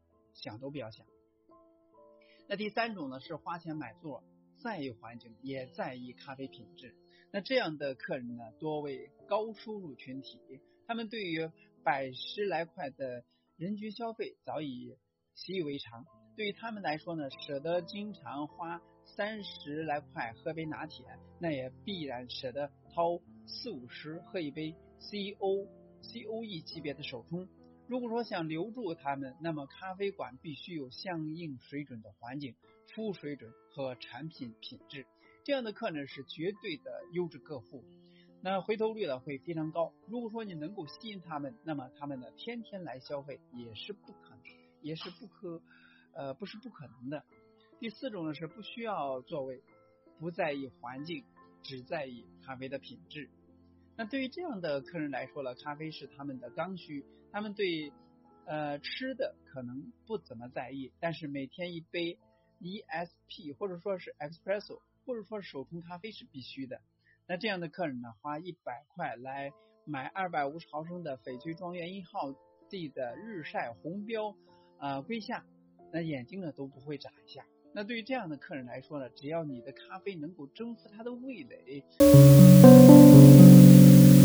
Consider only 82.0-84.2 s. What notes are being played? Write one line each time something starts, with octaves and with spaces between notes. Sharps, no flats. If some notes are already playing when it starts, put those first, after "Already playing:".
Already playing: D4 C#5
C#3
F#3
B3 C5
D4
C#3
F#3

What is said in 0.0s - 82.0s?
想都不要想。那第三种呢，是花钱买座，在意环境，也在意咖啡品质。那这样的客人呢，多为高收入群体，他们对于百十来块的人均消费早已习以为常。对于他们来说呢，舍得经常花三十来块喝杯拿铁，那也必然舍得掏四五十喝一杯 C O C O E 级别的手冲。如果说想留住他们，那么咖啡馆必须有相应水准的环境、服务水准和产品品质，这样的客人是绝对的优质客户，那回头率呢会非常高。如果说你能够吸引他们，那么他们呢天天来消费也是不可能，也是不可呃不是不可能的。第四种呢是不需要座位，不在意环境，只在意咖啡的品质。那对于这样的客人来说呢，咖啡是他们的刚需，他们对呃吃的可能不怎么在意，但是每天一杯 ESP 或者说是 Espresso 或者说是手冲咖啡是必须的。那这样的客人呢，花一百块来买二百五十毫升的翡翠庄园一号地的日晒红标啊瑰夏，那眼睛呢都不会眨一下。那对于这样的客人来说呢，只要你的咖啡能够征服他的味蕾，